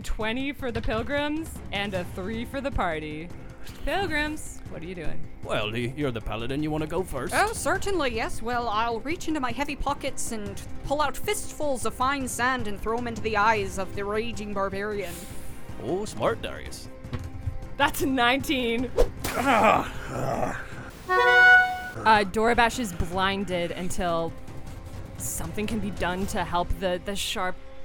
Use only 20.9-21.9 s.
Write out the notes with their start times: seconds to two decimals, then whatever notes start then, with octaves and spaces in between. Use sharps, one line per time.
21.09 F#4
21.18 B4
21.26 F#5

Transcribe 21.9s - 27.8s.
Dorabash is blinded until something can be done to help the, the sharp